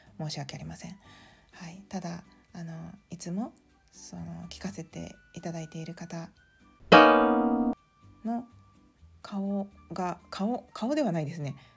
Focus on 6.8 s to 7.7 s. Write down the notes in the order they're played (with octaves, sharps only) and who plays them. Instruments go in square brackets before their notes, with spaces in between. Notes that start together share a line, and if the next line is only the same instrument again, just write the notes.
[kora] A#3 B3 C#4 D#4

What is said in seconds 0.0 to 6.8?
申し訳ありません。はい、ただあのいつもその聞かせていただいている方